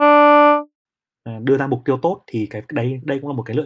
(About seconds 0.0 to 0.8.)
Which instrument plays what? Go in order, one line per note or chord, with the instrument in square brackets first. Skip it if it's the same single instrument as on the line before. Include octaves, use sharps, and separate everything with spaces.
[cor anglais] D4